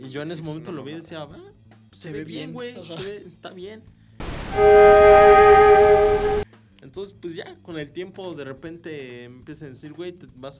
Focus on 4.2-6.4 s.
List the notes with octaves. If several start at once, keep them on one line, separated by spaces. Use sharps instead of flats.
G#4 D#5 G5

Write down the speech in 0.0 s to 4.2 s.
y yo en sí ese es momento lo vi y decía, ah, se, ve bien, güey, está bien.